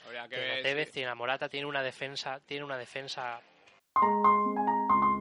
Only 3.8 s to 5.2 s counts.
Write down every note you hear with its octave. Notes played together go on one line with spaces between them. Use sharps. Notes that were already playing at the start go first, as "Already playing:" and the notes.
C6
G#3 A#5
C6
C4
G#5
A#5
C#2 C6
C6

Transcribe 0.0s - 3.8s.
Habría que ver. Tevez, si- tiene a Morata, tiene una defensa, tiene una defensa